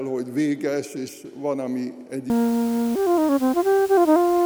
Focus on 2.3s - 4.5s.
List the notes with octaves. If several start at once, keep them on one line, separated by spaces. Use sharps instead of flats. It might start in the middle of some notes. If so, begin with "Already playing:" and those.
Already playing: A#3
G4
F4
D#4
C#4
C4
F4
G4
G4
F4
D#4
F4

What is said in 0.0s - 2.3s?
hogy véges, és van, ami egy